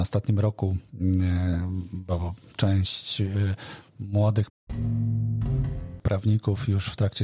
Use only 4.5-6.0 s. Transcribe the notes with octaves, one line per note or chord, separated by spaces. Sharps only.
A1 D#2
G1 C3
F2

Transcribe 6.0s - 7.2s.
prawników już w trakcie